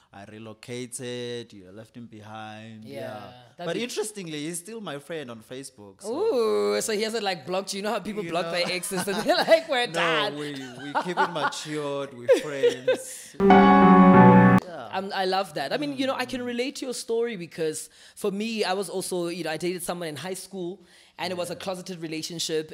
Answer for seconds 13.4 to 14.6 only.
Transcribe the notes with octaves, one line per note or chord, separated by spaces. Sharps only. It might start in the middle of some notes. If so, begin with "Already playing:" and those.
Already playing: G3
C#4 F#5
F#3
B2